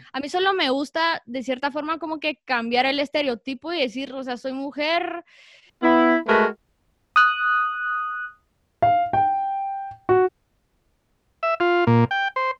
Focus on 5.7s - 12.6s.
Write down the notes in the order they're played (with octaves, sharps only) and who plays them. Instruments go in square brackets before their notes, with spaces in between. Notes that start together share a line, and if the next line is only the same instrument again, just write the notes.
[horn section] B3 E4
G#3 A3 F#4 A#4 B4
[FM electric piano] D#6 F#6
[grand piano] F5
G5
F#4
[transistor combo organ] E5
F4
A#2
G5
C5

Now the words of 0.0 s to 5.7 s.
A mí solo me gusta, de cierta forma, como que cambiar el estereotipo y decir, o sea, soy mujer,